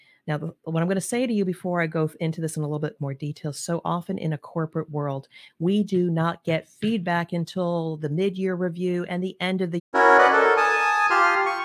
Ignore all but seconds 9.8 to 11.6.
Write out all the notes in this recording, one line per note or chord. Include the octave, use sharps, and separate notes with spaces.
C#4 E4 F#4 A#4 C#5
B4 D5 D#5 F#5
A4 A#4
G#5 A5 D#6
F4 G4 C6 F6
C#6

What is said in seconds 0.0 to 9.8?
Now, what I'm going to say to you before I go into this in a little bit more detail so often in a corporate world, we do not get feedback until the mid year review and the end of the